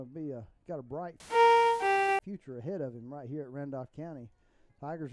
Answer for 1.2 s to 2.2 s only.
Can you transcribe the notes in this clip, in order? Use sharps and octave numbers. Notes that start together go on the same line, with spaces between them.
A#4
G4